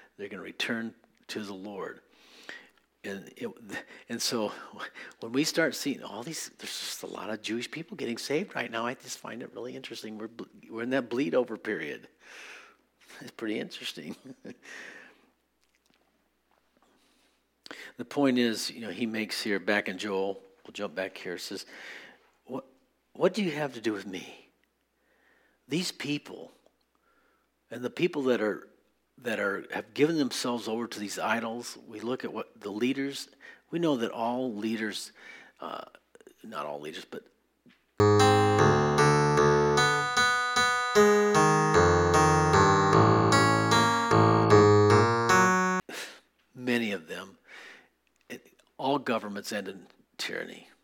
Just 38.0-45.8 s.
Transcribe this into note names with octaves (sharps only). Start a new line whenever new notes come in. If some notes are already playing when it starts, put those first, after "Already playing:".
Already playing: G#2
C4
D2
D3
D2
B3
B3
B3
G#3
D#3
F2
D#3
G2
A1
C#4
A#3
A1
G#2
A#2
F#3